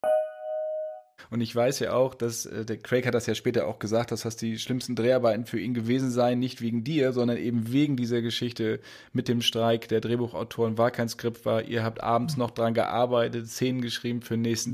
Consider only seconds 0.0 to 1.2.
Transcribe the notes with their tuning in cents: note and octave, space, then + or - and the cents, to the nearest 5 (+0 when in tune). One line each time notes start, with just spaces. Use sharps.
D#5 +0 F#5 +0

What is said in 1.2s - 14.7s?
Und ich weiß ja auch, dass äh, der Craig hat das ja später auch gesagt, dass das die schlimmsten Dreharbeiten für ihn gewesen seien, nicht wegen dir, sondern eben wegen dieser Geschichte mit dem Streik der Drehbuchautoren, war kein Skript war. Ihr habt abends noch dran gearbeitet, Szenen geschrieben für den nächsten mhm.